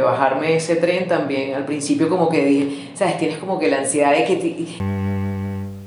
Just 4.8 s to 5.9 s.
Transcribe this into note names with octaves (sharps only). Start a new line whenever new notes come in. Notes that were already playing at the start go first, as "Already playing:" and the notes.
Already playing: G2